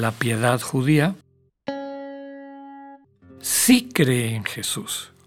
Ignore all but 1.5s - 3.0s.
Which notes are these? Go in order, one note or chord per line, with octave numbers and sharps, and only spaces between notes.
C#4